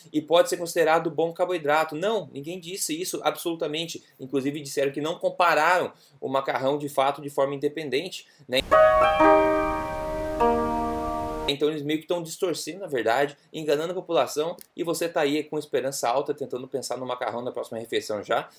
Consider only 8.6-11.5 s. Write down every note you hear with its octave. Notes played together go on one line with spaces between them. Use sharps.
C#5 D#5 F#5
G5 E6
D#4 G4
A#3